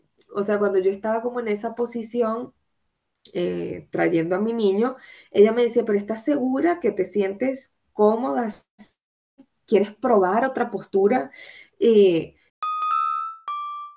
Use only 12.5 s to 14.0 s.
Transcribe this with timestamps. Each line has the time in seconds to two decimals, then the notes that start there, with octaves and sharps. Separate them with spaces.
12.63 D#6
12.82 D#6
12.91 E6
13.48 D6